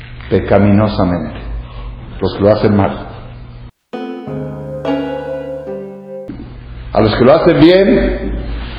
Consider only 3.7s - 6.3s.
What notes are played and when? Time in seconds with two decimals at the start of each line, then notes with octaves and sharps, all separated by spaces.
3.93 A3 B3 C4 F4
4.27 G1 D2 G#3 C5
4.85 C#4 A#4 B4 E5
5.67 G3 G4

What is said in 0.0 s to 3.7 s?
pecaminosamente, los que lo hacen mal.